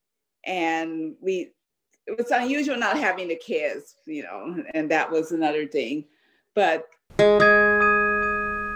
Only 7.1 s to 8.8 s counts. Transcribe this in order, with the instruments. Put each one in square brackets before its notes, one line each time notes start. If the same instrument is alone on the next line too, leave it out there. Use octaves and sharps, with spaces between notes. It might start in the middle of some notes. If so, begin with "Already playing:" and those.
[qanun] G#3
[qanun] G#3 [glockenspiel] D#6 G#6 D#7
[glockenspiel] D#6 G#6 D#7
D#6 G#6 D#7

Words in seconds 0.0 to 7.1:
and we it was unusual not having the kids, you know, and that was another thing. But